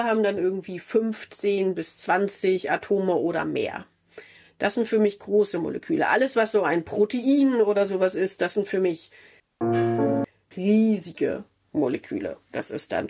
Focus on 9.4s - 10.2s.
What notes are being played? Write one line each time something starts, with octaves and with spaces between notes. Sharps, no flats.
A#2
A3 C#4